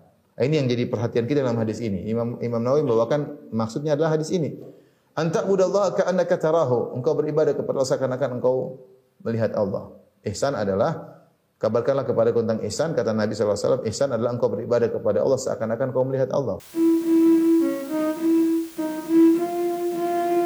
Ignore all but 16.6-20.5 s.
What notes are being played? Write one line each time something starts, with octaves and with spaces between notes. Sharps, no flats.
E4
E4
C#4
D#4
E4
D#4
E4
F4
F4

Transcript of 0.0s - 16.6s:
Nah, ini yang jadi perhatian kita dalam hadis ini. Imam Imam Nawawi membawakan maksudnya adalah hadis ini. Anta budallaha ka'annaka tarahu. Engkau beribadah kepada Allah seakan-akan engkau melihat Allah. Ihsan adalah kabarkanlah kepada tentang ihsan kata Nabi SAW ihsan adalah engkau beribadah kepada Allah seakan-akan engkau melihat Allah.